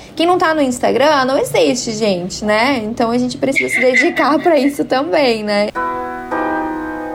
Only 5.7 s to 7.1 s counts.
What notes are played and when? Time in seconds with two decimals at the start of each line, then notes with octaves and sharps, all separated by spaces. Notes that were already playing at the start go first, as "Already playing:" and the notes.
5.75 B3 E4 F#4
6.31 E3 F3 D#4 G4